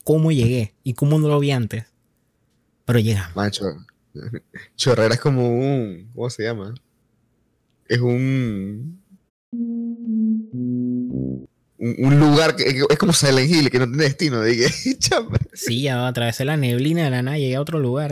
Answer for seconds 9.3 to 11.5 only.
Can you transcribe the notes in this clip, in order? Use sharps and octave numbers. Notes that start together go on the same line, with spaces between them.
A#3
A3
B2
C2